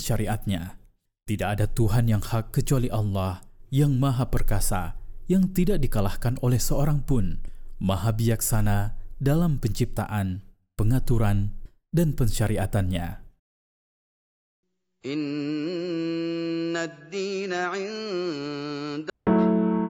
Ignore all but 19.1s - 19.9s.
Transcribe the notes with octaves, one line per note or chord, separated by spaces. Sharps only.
F#3 A3 E4